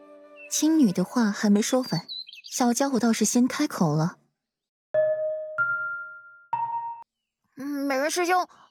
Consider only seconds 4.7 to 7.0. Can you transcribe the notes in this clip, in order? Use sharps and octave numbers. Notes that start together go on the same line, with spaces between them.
D#5
F6
A#5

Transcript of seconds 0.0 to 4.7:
青女的话还没说完，小家伙倒是先开口了